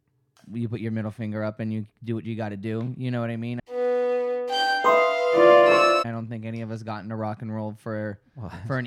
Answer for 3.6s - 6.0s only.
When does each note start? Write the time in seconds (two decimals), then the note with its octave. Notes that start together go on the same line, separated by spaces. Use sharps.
3.71 B3
4.49 G5 G6
4.84 B4 E5 F5 B5 C6 D#6
5.35 F4 D5
5.68 C5 C#6 E6